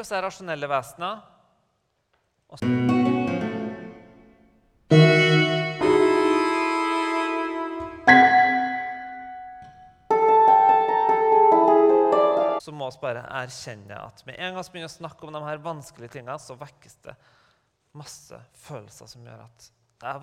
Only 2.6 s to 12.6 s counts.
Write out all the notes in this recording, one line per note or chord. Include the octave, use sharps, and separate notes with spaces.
B2
F#4
C#4
F3
A3
D#3 F#4 E5
D#4 E4 F#4 G#4 A4 C6 D#6
F#5 G#6 B6
A4
A5
G5
A5
A#5
A4
G#4
E4
G#4
C5
D5
F5